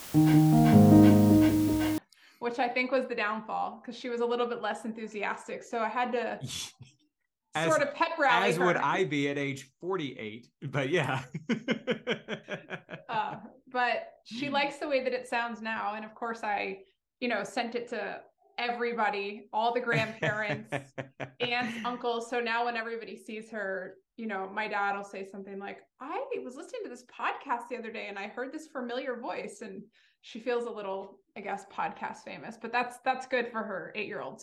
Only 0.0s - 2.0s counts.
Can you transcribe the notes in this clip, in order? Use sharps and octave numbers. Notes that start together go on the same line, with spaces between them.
D#3
D#3
A#3
G#2
D#4
D#4
D#4
D#4
D#4